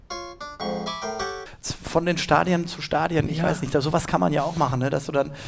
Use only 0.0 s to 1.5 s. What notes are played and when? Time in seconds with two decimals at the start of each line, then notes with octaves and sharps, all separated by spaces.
0.10 F4 C#5
0.41 D4
0.60 F2 G#2 C#6
0.86 E5 G#5 B5 C#6 D6
1.02 A2 A#4 G5
1.19 G4 A4 C#5 F#5 G5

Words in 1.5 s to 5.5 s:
von den Stadien zu Stadien. Ich ja. weiß nicht, da, sowas kann man ja auch machen, ne, dass du dann